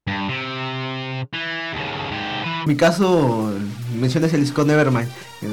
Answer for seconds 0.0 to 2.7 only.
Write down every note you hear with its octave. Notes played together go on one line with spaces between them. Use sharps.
G2
C3
E3
D#2 C#3
G#2 G4
E3 B4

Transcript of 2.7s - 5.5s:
mi caso, mencionas el disco Nevermind,